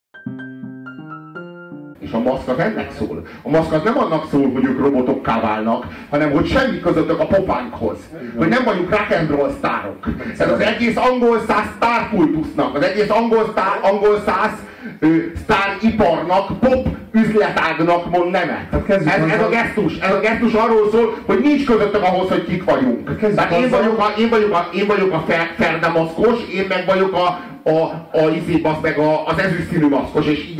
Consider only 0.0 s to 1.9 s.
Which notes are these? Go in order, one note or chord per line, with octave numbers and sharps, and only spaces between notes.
G6
C3
G6
C3
F6
D#3
E6
F3 F6
D3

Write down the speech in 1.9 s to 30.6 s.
És a maszk az ennek szól. A maszk az nem annak szól, hogy ők robotokká válnak, hanem hogy semmi közöttök a popánkhoz. Hogy nem vagyunk rock and roll sztárok. Ez az egész angol száz sztárkultusznak, az egész angol, sztár, angol száz sztáriparnak, pop üzletágnak mond nemet. Hát Ez, ez a gesztus, ez a gesztus arról szól, hogy nincs közöttök ahhoz, hogy kik vagyunk. kezdjük Tehát én vagyok a, én vagyok a, én vagyok a fe, ferde maszkos, én meg vagyok a, a, a izé, basz meg a, az ezüst színű maszkos, és így